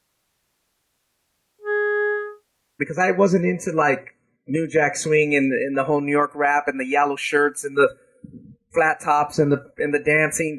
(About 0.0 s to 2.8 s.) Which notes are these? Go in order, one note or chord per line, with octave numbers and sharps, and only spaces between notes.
G#4